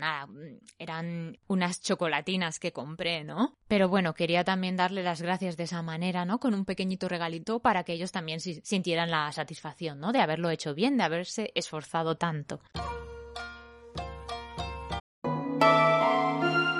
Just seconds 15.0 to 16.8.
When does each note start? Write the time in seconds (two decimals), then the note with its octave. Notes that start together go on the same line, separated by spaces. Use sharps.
15.24 D#3 B3 C#4 B4
15.61 A4 E5 D6
16.01 F#5 A#5 C6
16.42 F4 F6